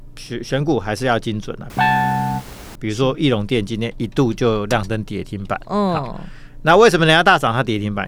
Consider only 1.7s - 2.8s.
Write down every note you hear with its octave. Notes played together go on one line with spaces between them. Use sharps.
C2 F#5 A5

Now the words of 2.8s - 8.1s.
比如说，易龙店今天一度就亮灯跌停板。哦。那为什么人家大涨，它跌停板？